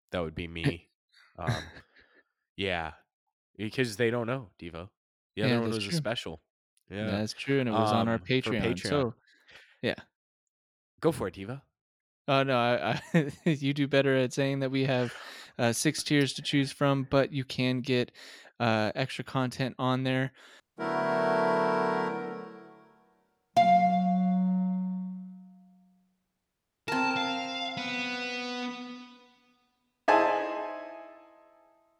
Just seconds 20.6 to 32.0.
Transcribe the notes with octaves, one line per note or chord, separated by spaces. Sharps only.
D3 F#3 A3 B3 E4 A#4
F#3 F5
C4 A#4 A5
F5
B3
D#4 E4 G#4 C5 G#5 A5